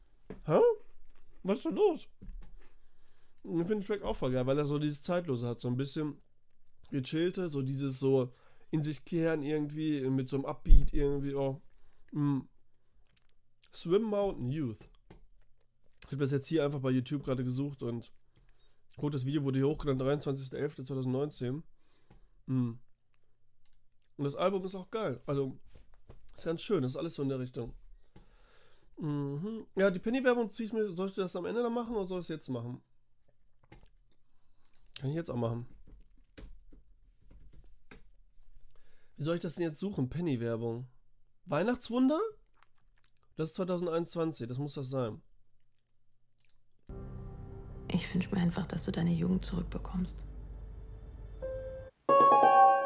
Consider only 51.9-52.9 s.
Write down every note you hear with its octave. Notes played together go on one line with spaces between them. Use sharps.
C#5
C#5
G#5
G5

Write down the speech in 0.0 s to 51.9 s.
Hä? Was ist da los? Ich finde den Track auch voll geil, weil er so dieses Zeitlose hat. So ein bisschen gechillte, so dieses so in sich kehren irgendwie, mit so einem Upbeat irgendwie. Oh. Swim Mountain Youth. Ich habe das jetzt hier einfach bei YouTube gerade gesucht und gut, das Video wurde hier hochgeladen, 23.11.2019. Mhm. Und das Album ist auch geil. Also, ist ganz schön, das ist alles so in der Richtung. Mhm. Ja, die Penny-Werbung ziehe ich mir. Soll ich das am Ende dann machen oder soll ich es jetzt machen? Kann ich jetzt auch machen. Wie soll ich das denn jetzt suchen? Penny-Werbung. Weihnachtswunder? Das ist 2021, das muss das sein. Ich wünsche mir einfach, dass du deine Jugend zurückbekommst.